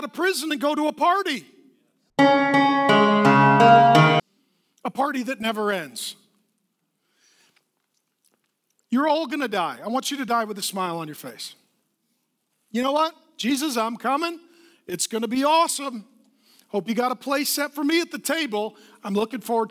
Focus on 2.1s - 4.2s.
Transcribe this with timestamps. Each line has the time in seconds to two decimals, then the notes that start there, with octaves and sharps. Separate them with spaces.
2.19 C#4
2.54 C#4
2.89 G#3
3.25 C#3
3.60 A#3
3.95 D#3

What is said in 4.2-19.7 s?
a party that never ends. You're all going to die. I want you to die with a smile on your face. You know what? Jesus, I'm coming. It's going to be awesome. Hope you got a place set for me at the table. I'm looking forward